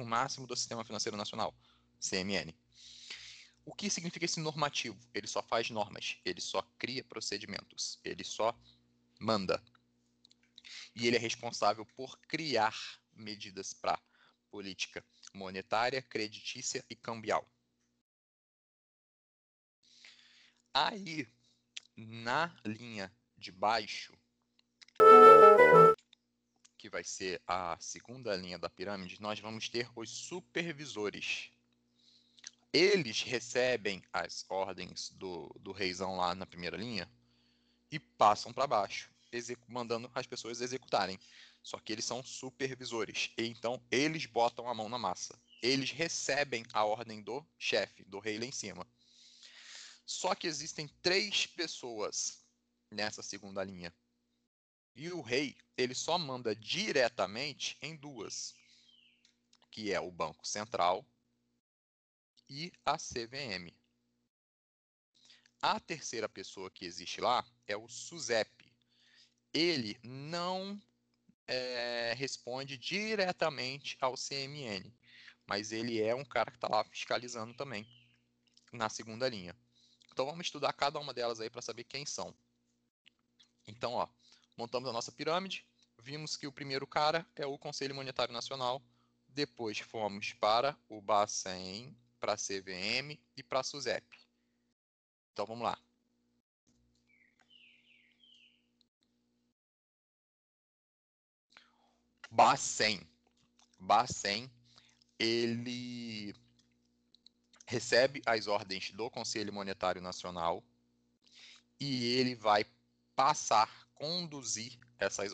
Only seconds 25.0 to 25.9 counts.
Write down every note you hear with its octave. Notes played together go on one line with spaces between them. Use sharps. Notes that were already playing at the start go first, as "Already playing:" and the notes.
Already playing: G#2 A4
B3
D#2
G#3
D#2 B4
E3 A4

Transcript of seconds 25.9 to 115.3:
que vai ser a segunda linha da pirâmide, nós vamos ter os supervisores. Eles recebem as ordens do, do reizão lá na primeira linha e passam para baixo, mandando as pessoas executarem. Só que eles são supervisores. E então eles botam a mão na massa. Eles recebem a ordem do chefe, do rei lá em cima. Só que existem três pessoas nessa segunda linha. E o rei, ele só manda diretamente em duas, que é o Banco Central e a CVM. A terceira pessoa que existe lá é o SUSEP. Ele não é, responde diretamente ao CMN, mas ele é um cara que está lá fiscalizando também na segunda linha. Então vamos estudar cada uma delas aí para saber quem são. Então, ó, montamos a nossa pirâmide, vimos que o primeiro cara é o Conselho Monetário Nacional, depois fomos para o Bacen, para a CVM e para a SUSEP. Então vamos lá. Bacen. Bacen, ele recebe as ordens do Conselho Monetário Nacional e ele vai passar, conduzir essas